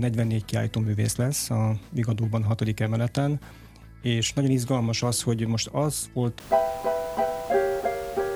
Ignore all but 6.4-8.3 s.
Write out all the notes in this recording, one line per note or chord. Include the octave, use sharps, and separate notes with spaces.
B4 E5 G5 B5
B4 E5 G5 B5
B4 E5 G5 B5
G4 A#4 C#5 F5
G4 A#4 C#5 F5
G4 A#4 C#5